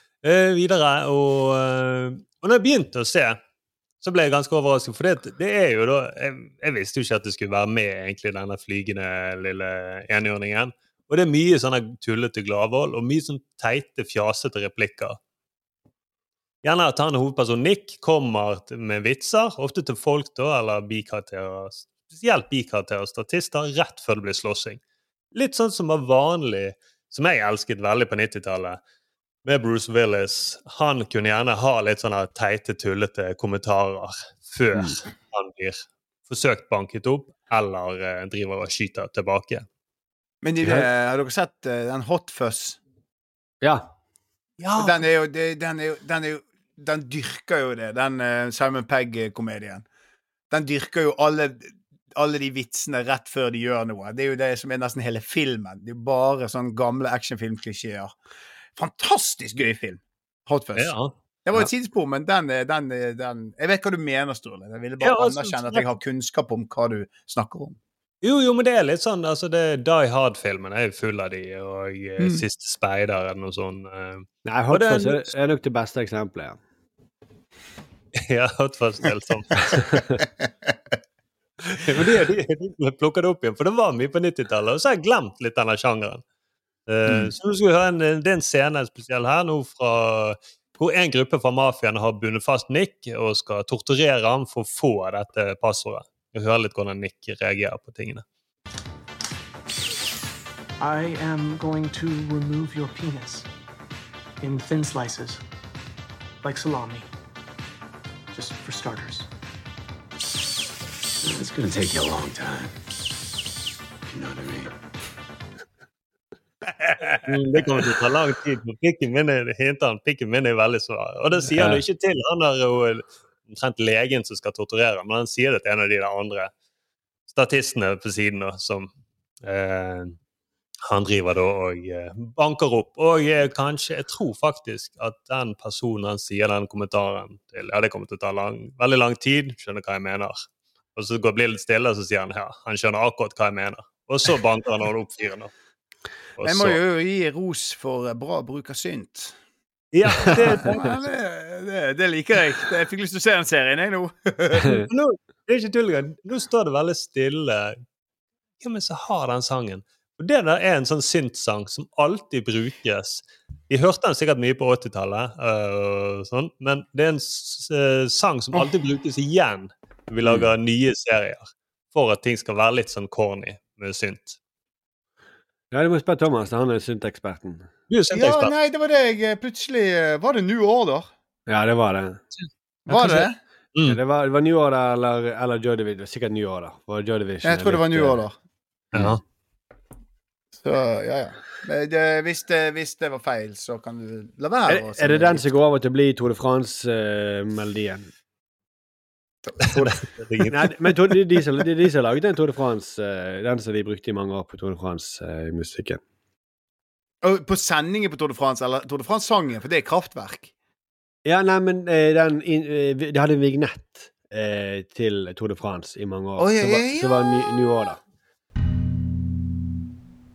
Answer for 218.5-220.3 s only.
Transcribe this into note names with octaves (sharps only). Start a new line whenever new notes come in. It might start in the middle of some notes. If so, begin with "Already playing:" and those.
F2 B2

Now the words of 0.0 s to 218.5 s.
Uh, videre. Og, uh, og når jeg begynte å se, så ble jeg ganske overrasket. For det, det er jo da jeg, jeg visste jo ikke at det skulle være med egentlig denne flygende lille enhjørningen. Og det er mye sånne tullete gladvold og mye sånn teite, fjasete replikker. Gjerne at han hovedpersonen Nick kommer med vitser, ofte til folk da, eller bikarakterer, spesielt bikarakterer og statister, rett før det blir slåssing. Litt sånn som var vanlig, som jeg elsket veldig på 90-tallet, med Bruce Willis. Han kunne gjerne ha litt sånne teite, tullete kommentarer før han blir forsøkt banket opp, eller eh, driver og skyter tilbake. Men de, Ja. eh, har dere sett eh, den Hot Fuzz? Ja. Ja. Den er jo Den, er jo, den, er jo, den dyrker jo det, den Simon Pegg-komedien. Den dyrker jo alle, alle de vitsene rett før de gjør noe. Det er jo det som er nesten hele filmen. Det er jo bare sånne gamle actionfilmklisjeer. Fantastisk gøy film. Hot Fuzz. Ja. Det var et sidespor, men den, den, den Jeg vet hva du mener, Sturle. Jeg ville bare Ja, altså, anerkjenne at jeg har kunnskap om hva du snakker om. Jo, jo, men det er litt sånn altså det Die Hard-filmen er jo full av de, og eh, Mm. Siste speider eller noe sånt. eh. Nei, Hot Fuzz er er, er nok det beste eksempelet. Ja. ja, Hot Fuzz er helt sånn. Men de, de, de plukker det opp igjen, for det var mye på 90-tallet, og så har jeg glemt litt denne sjangeren. Eh, Så nå skal vi høre en, det er en scene spesiell her nå fra hvor en gruppe fra mafiaen har bundet fast Nick og skal torturere ham for å få dette passordet. Vi hører litt hvordan Nick reagerer på tingene. I am going to remove your penis in thin slices, like salami. Just for starters. It's gonna take you a long time. You know what I mean? Det kommer til å ta lang tid. for Pikken min er, han, pikken min er veldig svær. Og det sier han jo ikke til han der og omtrent legen som skal torturere, men han sier det til en av de der andre statistene på siden da, som eh, han driver da og eh, banker opp. Og eh, kanskje, jeg tror faktisk at den personen han sier den kommentaren til, ja, det kommer til å ta lang, veldig lang tid, skjønner hva jeg mener. Og så går, blir det litt stille, og så sier han ja, han skjønner akkurat hva jeg mener. Og så banker han opp fyren. Jeg må jo gi ros for bra bruk av synt. Ja, det, det, det, det liker jeg. Jeg fikk lyst til å se den serien, jeg nå. nå, det er ikke tull engang. Nå står det veldig stille. Ja, men så har den sangen. Og Det der er en sånn synth-sang som alltid brukes. Vi hørte den sikkert mye på 80-tallet, uh, sånn, men det er en eh, sang som alltid brukes igjen vi lager nye serier. For at ting skal være litt sånn corny med synt. Ja, du må spørre Thomas. Han er synteksperten. Du er Ja, nei, det var det jeg eh, plutselig eh, Var det New Order? Ja, det var det. Var det det? Mm. Ja, det, var, det var New Order eller, eller Joy Division. Sikkert New Order. Jeg tror det var New Order. Ja. Så ja, ja. Men det, hvis, det, hvis det var feil, så kan du la være. Er, er det den som går over til å bli Tour de France-melodien? Nei, men det er de som, det er de som har laget den Tour de France, eh, den som de brukte i mange år på Tour de France-musikken. Og På sendingen på Tour de France, eller Tour de France-sangen, for det er kraftverk. ja, nei, men eh, den eh, De hadde en vignett eh, til Tour de France i mange år. Oh, ja, ja, var, ja, som var New, New Order.